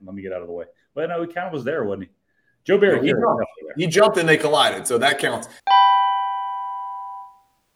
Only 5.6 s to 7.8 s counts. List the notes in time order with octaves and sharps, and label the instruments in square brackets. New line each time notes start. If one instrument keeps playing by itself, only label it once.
[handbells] G5 B5